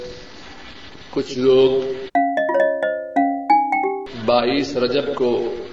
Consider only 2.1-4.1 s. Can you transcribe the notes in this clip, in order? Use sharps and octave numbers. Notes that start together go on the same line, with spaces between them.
C#4 F5
D#5
F4
C#5
D#5
C5 D#5
C#4 F5
D#4 G#5
G5
G4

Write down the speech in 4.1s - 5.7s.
بائیس رجب کو